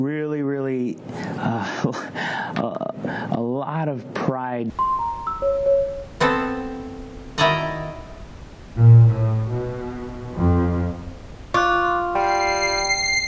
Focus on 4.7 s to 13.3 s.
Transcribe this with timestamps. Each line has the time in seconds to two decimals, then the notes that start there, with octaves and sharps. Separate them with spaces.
4.79 C6
4.99 A#5
5.27 E6
5.42 C#5
5.66 C#5
6.20 B3 C4 A4
7.38 D#3 E4 F#4 D5 D#5 A#5
8.75 A#2
9.09 A2
9.50 B2
10.35 F2
11.54 F4 C#6 D6 F#6
12.15 G3 G5 C7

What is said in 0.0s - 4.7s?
really really uh, a, a lot of pride.